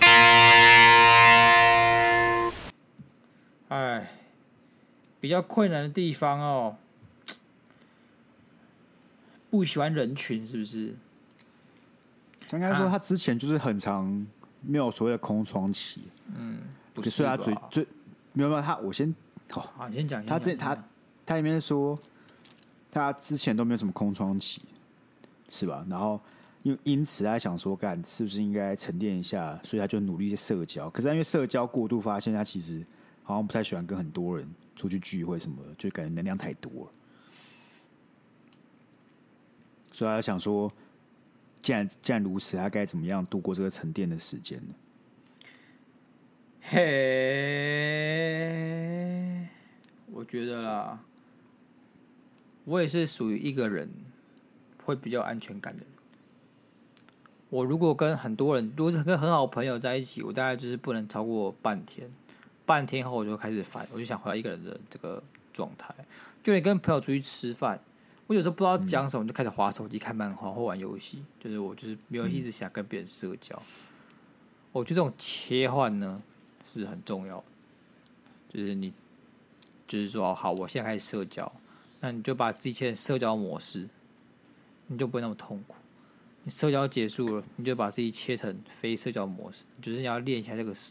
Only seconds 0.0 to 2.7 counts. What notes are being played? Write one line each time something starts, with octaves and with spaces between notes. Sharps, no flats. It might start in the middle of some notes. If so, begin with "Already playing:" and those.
F4 A#4